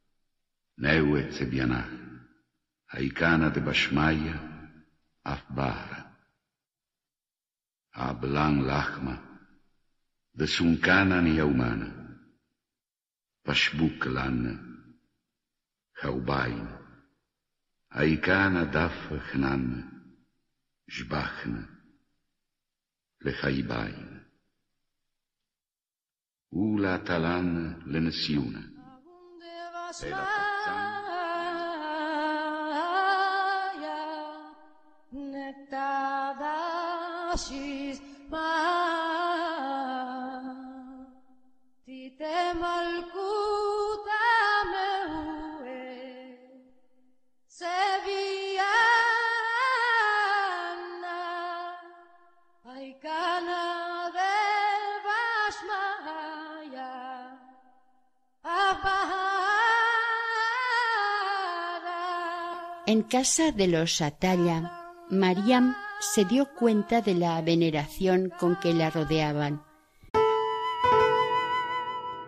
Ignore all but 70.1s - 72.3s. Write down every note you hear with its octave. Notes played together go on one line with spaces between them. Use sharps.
A4 B5
B4
A4
B4